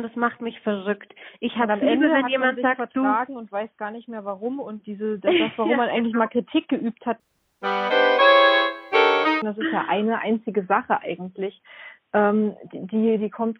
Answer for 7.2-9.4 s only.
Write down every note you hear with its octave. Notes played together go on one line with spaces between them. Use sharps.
G3 B3
B3 D4 D#4 G4 B4 C5
E4 G4 G#4 C5 C#5
D3 D#4 G4 A4 A#4 C#5
D#4